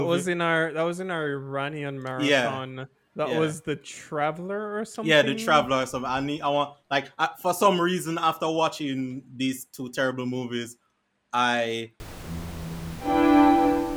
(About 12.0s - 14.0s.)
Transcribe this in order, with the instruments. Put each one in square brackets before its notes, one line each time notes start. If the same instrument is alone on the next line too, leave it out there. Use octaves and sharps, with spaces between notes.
[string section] E2
D4 E4 B4 G5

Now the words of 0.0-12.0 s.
That was in our that was in our Iranian marathon. That Yeah. was the Traveler or something. Yeah, the traveler. or something. I need. I want like I, for some reason after watching these two terrible movies, I